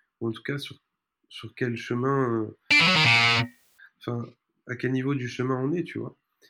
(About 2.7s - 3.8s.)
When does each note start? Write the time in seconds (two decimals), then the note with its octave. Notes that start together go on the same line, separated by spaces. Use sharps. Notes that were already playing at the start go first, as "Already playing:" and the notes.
2.71 D4
2.80 E3
2.88 F#3
2.96 D#3
3.05 A#2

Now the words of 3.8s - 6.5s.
enfin, à quel niveau du chemin on est, tu vois.